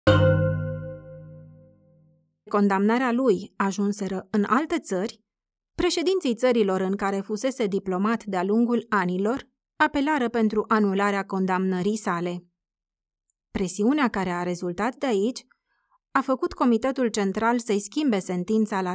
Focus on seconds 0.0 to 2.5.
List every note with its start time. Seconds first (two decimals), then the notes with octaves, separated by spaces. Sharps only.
0.07 G1 G2 D#3 C5 F6 F#6